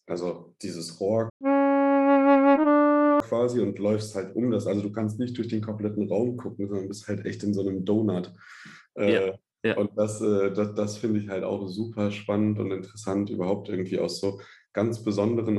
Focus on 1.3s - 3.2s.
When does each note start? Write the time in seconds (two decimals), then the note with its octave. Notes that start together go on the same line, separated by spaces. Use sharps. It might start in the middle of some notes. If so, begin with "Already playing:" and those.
1.44 C#4
2.57 D#4
2.65 D4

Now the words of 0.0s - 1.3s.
also dieses Rohr